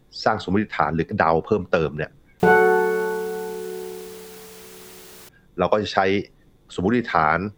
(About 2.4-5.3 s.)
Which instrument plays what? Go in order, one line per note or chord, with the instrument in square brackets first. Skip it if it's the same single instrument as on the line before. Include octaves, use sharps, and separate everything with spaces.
[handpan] F#3 F#4 A4 F#5